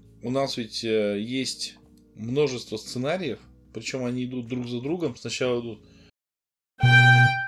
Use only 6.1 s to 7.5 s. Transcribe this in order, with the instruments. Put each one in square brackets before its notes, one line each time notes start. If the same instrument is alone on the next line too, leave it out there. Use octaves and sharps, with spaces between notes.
[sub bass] B2 [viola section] G5